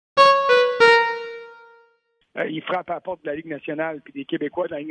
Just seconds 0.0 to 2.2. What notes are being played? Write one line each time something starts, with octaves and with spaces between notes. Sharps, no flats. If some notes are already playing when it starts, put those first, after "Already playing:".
C#5
B4
A#4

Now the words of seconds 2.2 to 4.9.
il frappe à la porte de la Ligue nationale, puis des Québécois de la Ligue